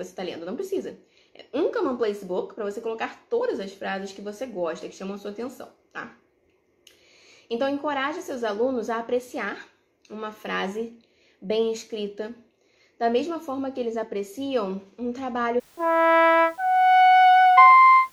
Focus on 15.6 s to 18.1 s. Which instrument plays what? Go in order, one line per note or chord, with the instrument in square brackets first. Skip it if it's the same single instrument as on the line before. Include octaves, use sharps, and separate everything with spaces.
[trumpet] E4
F#5
[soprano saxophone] C6